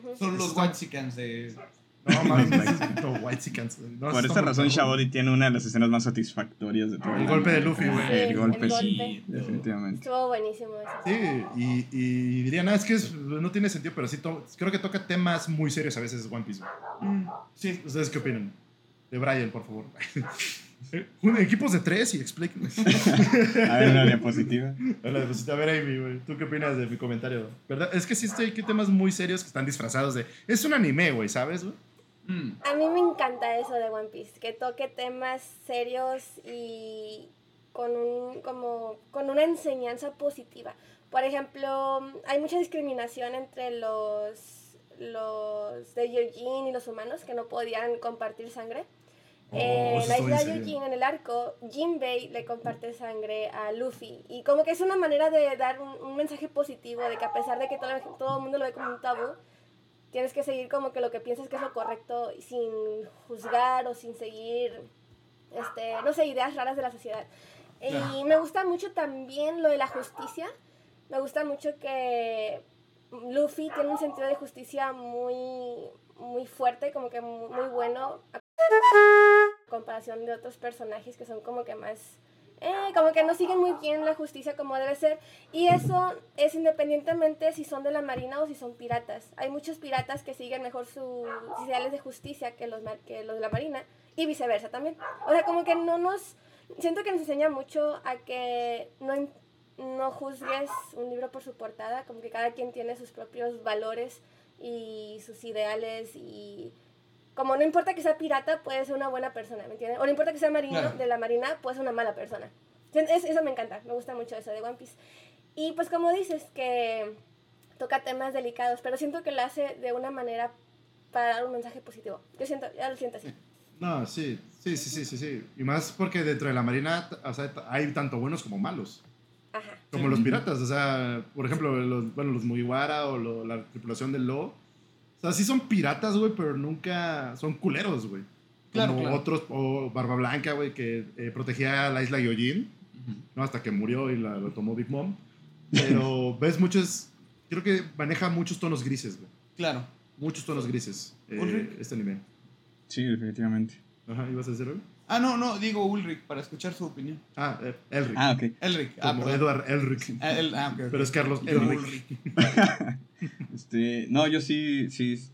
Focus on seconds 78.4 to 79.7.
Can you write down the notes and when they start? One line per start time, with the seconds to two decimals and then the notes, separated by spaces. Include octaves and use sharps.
78.59 E5
78.70 A4
78.82 B5
78.93 G#4